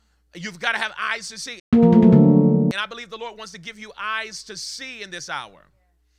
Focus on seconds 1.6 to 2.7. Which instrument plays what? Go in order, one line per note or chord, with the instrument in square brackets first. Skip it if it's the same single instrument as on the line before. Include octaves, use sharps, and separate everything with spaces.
[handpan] A#3
F3
A3
F#3
D3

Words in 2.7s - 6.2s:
And I believe the Lord wants to give you eyes to see in this hour.